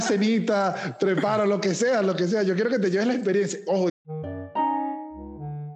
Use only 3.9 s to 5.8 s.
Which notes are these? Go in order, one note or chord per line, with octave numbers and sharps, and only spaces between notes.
D#3
F#2 D5
C#4 D#4 D#5 A#5
C#2
D3